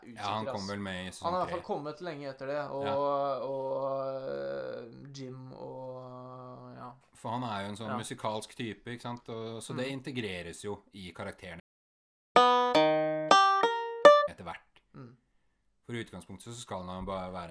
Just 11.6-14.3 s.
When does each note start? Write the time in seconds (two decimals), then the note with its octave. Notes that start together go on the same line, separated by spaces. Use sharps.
12.36 B3
12.75 D#3
13.31 G4
13.63 A#4
14.05 D5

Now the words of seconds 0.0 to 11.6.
usikker, Ja, han kom vel med i Han har i hvert fall kommet lenge etter det, og, Ja. og øh, Jim og Ja. For han er jo en sånn Ja. musikalsk type, ikke sant? Og, så det integreres jo i karakteren